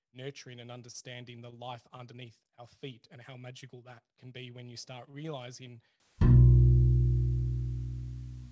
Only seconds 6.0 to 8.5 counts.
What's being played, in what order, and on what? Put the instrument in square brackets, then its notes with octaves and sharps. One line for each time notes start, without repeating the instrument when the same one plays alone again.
[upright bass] B1 F4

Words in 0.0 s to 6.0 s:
nurturing and understanding the life underneath our feet and how magical that can be when you start realizing